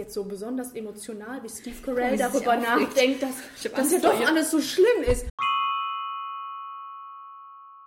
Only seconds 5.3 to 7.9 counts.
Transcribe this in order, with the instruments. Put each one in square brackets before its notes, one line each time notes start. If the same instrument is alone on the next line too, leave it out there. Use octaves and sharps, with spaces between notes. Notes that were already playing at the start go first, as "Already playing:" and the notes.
[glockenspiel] C#6 D#6 E6 C7 D#7 F#7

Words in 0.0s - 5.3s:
jetzt so besonders emotional, wie Steve Carell darüber nachdenkt, dass, Ich dass ja doch ihr. alles so schlimm ist.